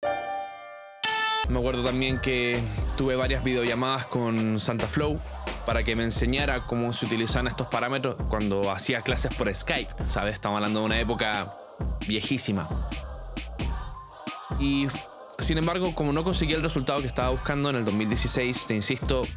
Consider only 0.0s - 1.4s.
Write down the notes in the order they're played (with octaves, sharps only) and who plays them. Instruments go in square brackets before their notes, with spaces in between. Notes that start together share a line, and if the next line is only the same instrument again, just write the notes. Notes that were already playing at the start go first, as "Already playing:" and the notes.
[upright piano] D5 F5 G5
[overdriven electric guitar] A4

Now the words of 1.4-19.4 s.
Me acuerdo también que tuve varias videollamadas con Santa Flow para que me enseñara cómo se utilizan estos parámetros cuando hacía clases por Skype, ¿sabes? Estamos hablando de una época viejísima. Y sin embargo, como no conseguí el resultado que estaba buscando en el 2016, te insisto,